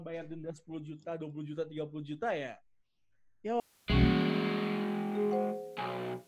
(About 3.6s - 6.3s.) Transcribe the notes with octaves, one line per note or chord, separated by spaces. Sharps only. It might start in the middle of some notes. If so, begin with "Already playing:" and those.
B1 E3 G3 G#3 C#4 F#4
A#3
G#4
C5 F#5
B1 G#5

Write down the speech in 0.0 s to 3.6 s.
bayar denda 10 juta, 20 juta, 30 juta ya, ya